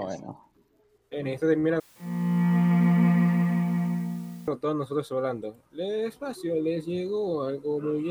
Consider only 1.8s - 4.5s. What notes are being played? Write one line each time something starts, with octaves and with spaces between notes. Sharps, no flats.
F3 A#3